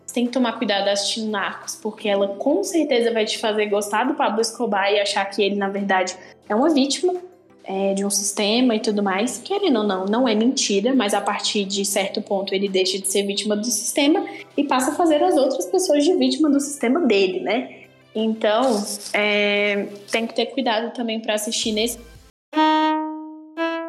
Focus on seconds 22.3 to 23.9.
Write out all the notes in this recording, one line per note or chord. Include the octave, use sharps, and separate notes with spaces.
D#4
E4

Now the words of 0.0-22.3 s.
Você tem que tomar cuidado assistindo Narcos, porque ela com certeza vai te fazer gostar do Pablo Escobar e achar que ele, na verdade, é uma vítima é, de um sistema e tudo mais. Querendo ou não, não é mentira, mas a partir de certo ponto ele deixa de ser vítima do sistema e passa a fazer as outras pessoas de vítima do sistema dele, né? Então, é, tem que ter cuidado também para assistir nesse